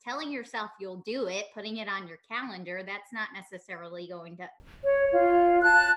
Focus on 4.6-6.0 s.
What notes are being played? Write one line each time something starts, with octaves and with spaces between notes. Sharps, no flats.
C#5
F4
A5 F#6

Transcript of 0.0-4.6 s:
Telling yourself you'll do it, putting it on your calendar, that's not necessarily going to,